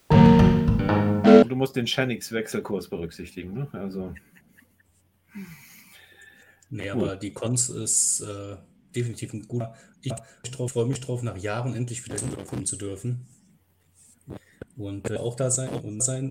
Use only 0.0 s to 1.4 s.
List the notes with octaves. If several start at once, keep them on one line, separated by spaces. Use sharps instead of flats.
G#2 D#3 F#3 A#3
G2
F#2
G#2
G2
G#2
G#3 B3 E4 A4 D5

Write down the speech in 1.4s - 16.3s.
Und du musst den Shanix-Wechselkurs berücksichtigen. Ne? Also, Nee, Gut. aber die Cons ist äh, definitiv ein guter. Ich freue mich drauf, nach Jahren endlich wieder hinkommen zu dürfen. Und äh, auch da sein und sein.